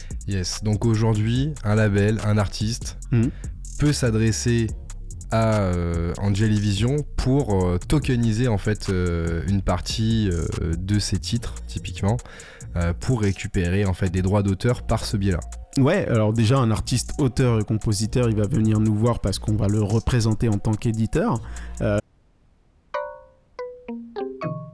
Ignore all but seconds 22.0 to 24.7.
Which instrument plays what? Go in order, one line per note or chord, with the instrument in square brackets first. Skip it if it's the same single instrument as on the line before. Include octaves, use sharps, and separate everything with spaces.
[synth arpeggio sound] C5 D5 A#5 B5 C#6 F#6
B4
A#3
C4 G4 G#4
B2 D3 E3 D#5 C#6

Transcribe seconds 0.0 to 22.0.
Yes. Donc aujourd'hui, un label, un artiste Mhm. peut s'adresser à euh, Angelivision pour euh, tokeniser en fait euh, une partie de ses titres typiquement pour récupérer en fait des droits d'auteur par ce biais-là. Ouais, alors déjà, un artiste, auteur et compositeur, il va venir nous voir parce qu'on va le représenter en tant qu'éditeur.